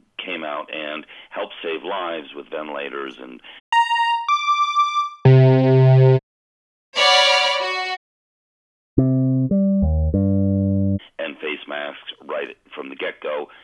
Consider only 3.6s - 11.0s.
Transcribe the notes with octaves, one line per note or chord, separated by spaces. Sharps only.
A#5
D6
C3
C#5 D5 F#5 B5 D6 F6
F#4
C3
G3
D#2
G2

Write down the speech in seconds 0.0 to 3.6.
came out and helped save lives with ventilators and